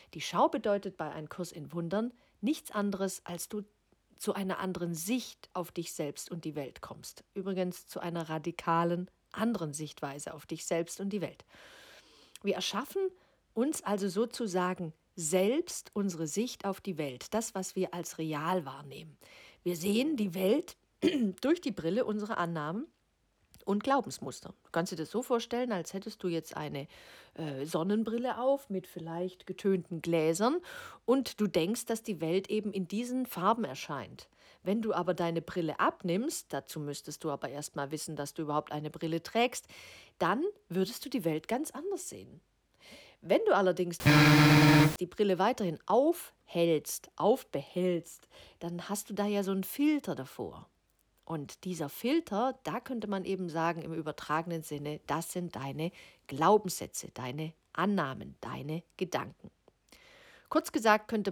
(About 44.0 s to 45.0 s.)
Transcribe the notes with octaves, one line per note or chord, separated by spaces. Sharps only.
D3 D#3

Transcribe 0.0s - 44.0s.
Die Schau bedeutet bei einem Kurs in Wundern nichts anderes, als du zu einer anderen Sicht auf dich selbst und die Welt kommst. Übrigens zu einer radikalen anderen Sichtweise auf dich selbst und die Welt. Wir erschaffen uns also sozusagen selbst unsere Sicht auf die Welt, das, was wir als real wahrnehmen. Wir sehen die Welt durch die Brille unserer Annahmen und Glaubensmuster. Du kannst dir das so vorstellen, als hättest du jetzt eine äh, Sonnenbrille auf mit vielleicht getönten Gläsern und du denkst, dass die Welt eben in diesen Farben erscheint. Wenn du aber deine Brille abnimmst, dazu müsstest du aber erst mal wissen, dass du überhaupt eine Brille trägst, dann würdest du die Welt ganz anders sehen. Wenn du allerdings